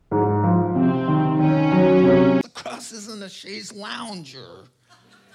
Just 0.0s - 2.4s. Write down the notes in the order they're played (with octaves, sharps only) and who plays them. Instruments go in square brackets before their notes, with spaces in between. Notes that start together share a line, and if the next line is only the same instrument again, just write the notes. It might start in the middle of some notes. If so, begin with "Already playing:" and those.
[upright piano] G#2
F3
[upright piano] C3 [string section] C4
[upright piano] D#3
[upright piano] D#3 [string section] C#4
[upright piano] F#3
C3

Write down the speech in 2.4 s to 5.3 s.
The cross isn't a chaise lounger